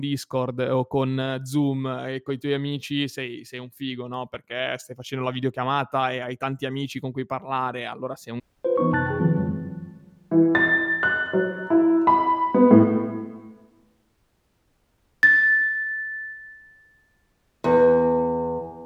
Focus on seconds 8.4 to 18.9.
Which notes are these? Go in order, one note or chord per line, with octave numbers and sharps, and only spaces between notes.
F4 B4 C5
E3 B3 D#4 C#6
F#2 C3 A5 F#6 A6
G#4 G5
D3 E3 F#3 C4 F4
F#2 F#3 G#3
E3
A6
F#6
F#3
E4
B5
B3
A2
A6
E2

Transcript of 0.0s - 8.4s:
Discord o con Zoom e con i tuoi amici sei, sei, un figo, no? Perché stai facendo la videochiamata e hai tanti amici con cui parlare, allora sei un